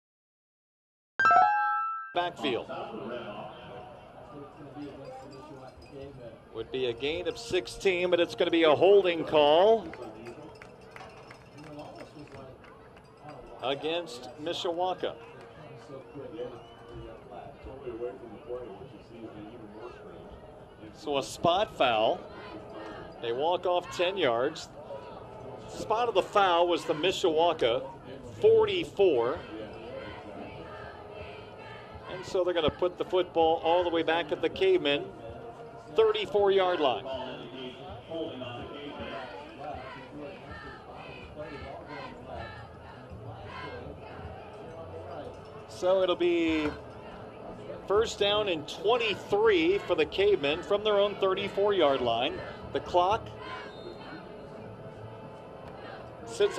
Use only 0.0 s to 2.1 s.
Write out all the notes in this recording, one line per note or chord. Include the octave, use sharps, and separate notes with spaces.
G6
E6
F5
F#5
G#5